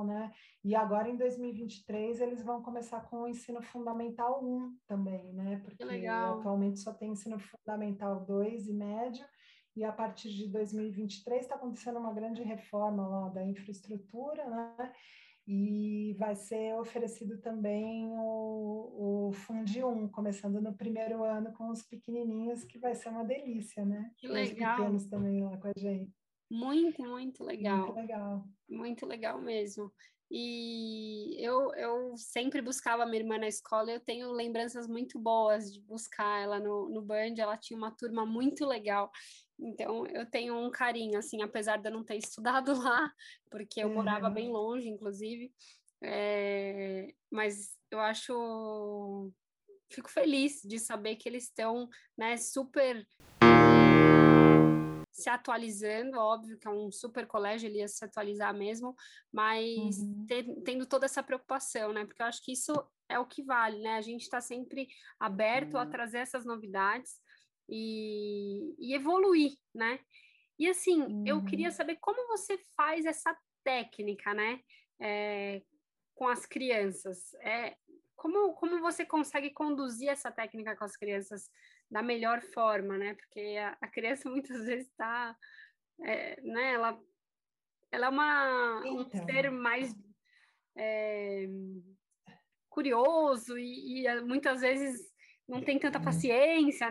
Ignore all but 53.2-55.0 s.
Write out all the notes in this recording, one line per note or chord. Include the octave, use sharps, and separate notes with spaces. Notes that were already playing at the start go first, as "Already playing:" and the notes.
D#2 A#2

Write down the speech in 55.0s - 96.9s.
se atualizando, óbvio que é um super colégio, ele ia se atualizar mesmo, mas uhum. ter, tendo toda essa preocupação, né? Porque eu acho que isso é o que vale, né? A gente está sempre aberto uhum. a trazer essas novidades e, e evoluir, né? E assim, uhum. eu queria saber como você faz essa técnica, né? É, com as crianças. É, como, como, você consegue conduzir essa técnica com as crianças da melhor forma, né? Porque a, a criança muitas vezes está, é, né? Ela, ela é uma, então. um ser mais é, curioso e, e, muitas vezes não tem tanta paciência,